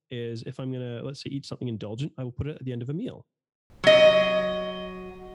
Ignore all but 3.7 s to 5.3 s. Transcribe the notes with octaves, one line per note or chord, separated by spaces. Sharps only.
F#3 D#5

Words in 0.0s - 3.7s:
is if I'm gonna let's say eat something indulgent, I will put it at the end of a meal.